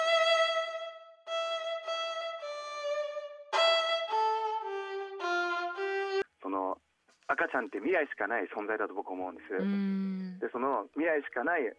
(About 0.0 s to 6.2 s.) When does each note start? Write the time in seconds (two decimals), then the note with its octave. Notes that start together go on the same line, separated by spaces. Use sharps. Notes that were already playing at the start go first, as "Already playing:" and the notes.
Already playing: E5
1.29 E5
1.85 E5
2.41 D5
3.53 E5
4.09 A4
4.64 G4
5.20 F4
5.76 G4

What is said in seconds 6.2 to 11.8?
その赤ちゃんって未来しかない存在だと僕思うんです。でその未来しかない